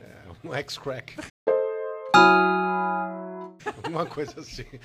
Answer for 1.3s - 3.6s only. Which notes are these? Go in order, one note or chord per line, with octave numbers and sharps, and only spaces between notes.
A4 C5 D#5
F#3 E4 G#5 D#6 F6